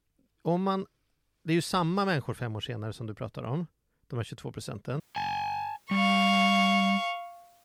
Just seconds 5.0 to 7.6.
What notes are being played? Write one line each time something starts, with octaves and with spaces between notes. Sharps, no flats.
G#5 A5
G3 F5 C#6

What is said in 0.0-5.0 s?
Om man... Det är ju samma människor fem år senare som du pratar om. De här 22 procenten.